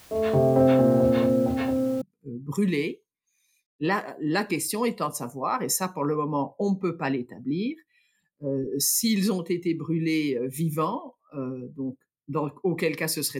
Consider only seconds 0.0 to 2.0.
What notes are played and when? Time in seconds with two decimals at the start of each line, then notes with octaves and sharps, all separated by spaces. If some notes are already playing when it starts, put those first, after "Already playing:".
0.11 A3
0.33 C3
0.56 C4
0.79 A#2
1.00 C4
1.23 C4
1.46 C4
1.68 C4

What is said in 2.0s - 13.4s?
euh, brûlés. La, la question étant de savoir, et ça pour le moment on ne peut pas l'établir, s'ils ont été brûlés vivants, donc dans, auquel cas ce serait